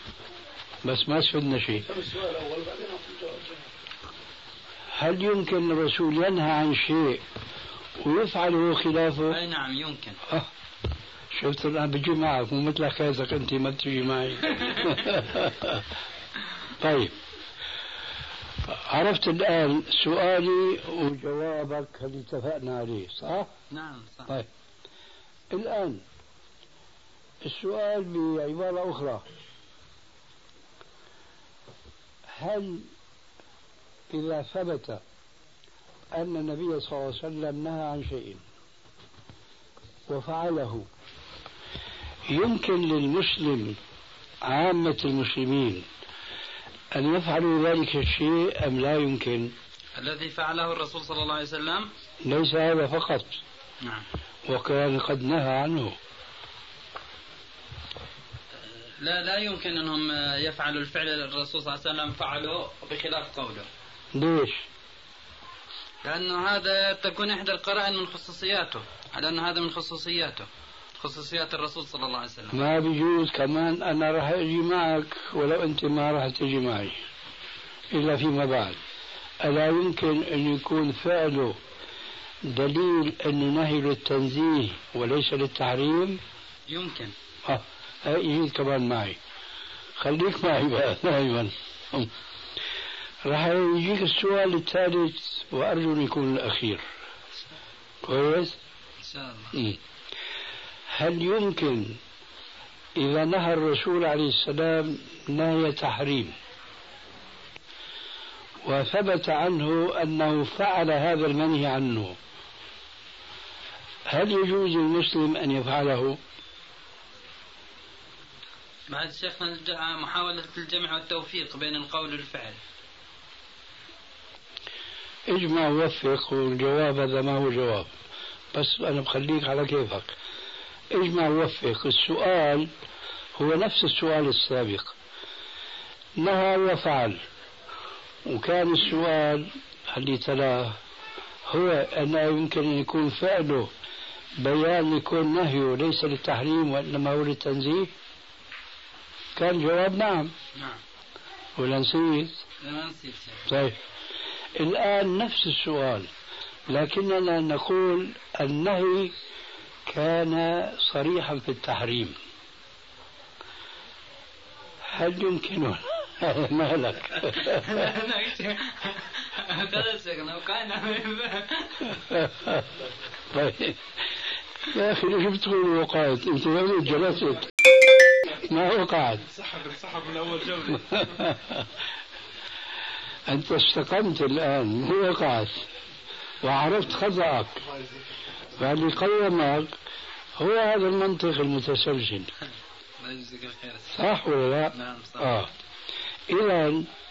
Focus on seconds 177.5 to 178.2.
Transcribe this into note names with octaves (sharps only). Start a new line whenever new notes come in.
D7
C5 C#7 D#7
C7 D7
C5
A6 B6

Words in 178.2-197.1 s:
ما وقعت. انسحب انسحب من أول جولة. أنت استقمت الآن. مو وقعت. وعرفت خطأك. فاللي قومك هو هذا المنطق المتسلسل. صح ولا لا؟ نعم صح. آه. اذا